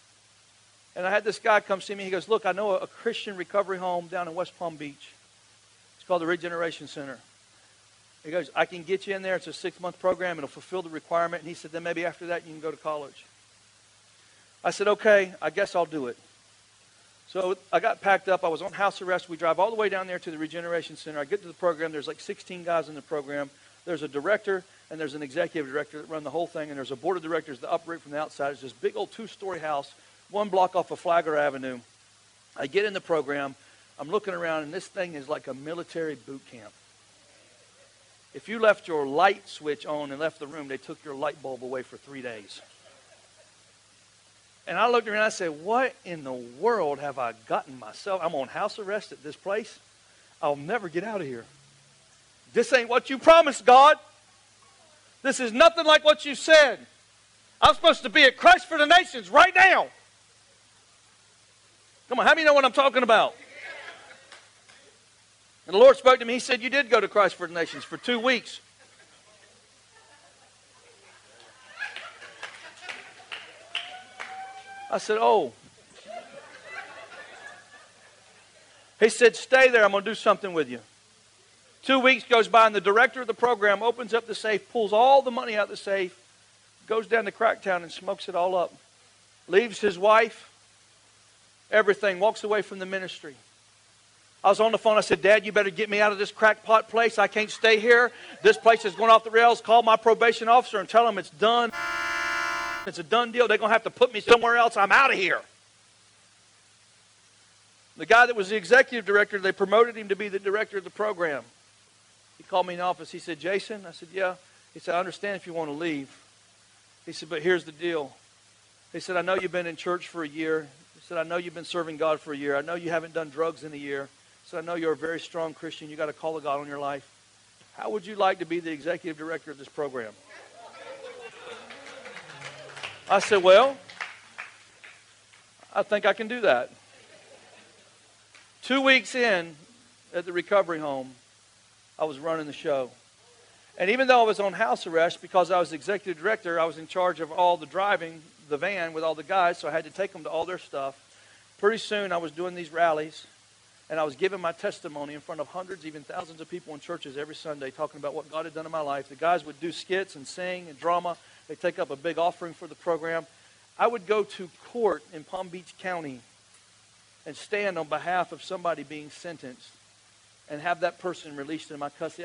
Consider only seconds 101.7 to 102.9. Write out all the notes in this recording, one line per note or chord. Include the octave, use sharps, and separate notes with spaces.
D4 E4 F4